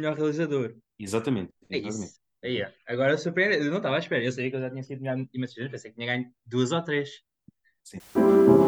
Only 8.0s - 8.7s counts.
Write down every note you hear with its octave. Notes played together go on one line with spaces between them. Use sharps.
G3 C4 E4 G4
C3 E3 G#3 C#4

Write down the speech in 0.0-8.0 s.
melhor realizador. Exatamente, É exatamente. isso. Aí é. Agora surpreende. Eu não estava à espera. Eu sabia que eu já tinha sido melhor imensas vezes, pensei que tinha ganho duas ou três. Sim.